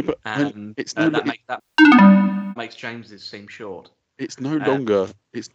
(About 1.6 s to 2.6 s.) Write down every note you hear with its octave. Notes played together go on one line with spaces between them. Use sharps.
D#4
D4
B3
G3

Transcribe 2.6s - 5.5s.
makes James's seem short. it's no uh, longer it's